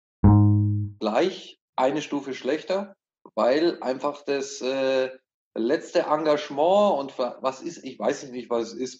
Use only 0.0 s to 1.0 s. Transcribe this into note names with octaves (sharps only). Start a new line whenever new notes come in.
G#2